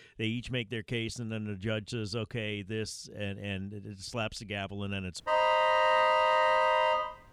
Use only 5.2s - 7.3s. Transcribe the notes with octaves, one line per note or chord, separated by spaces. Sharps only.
C5 D#5 A#5 B5